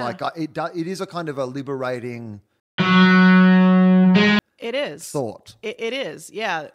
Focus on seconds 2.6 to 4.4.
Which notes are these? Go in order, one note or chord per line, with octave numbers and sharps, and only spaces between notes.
F#3
G#3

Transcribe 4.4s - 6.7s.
It is thought. It, it is, yeah.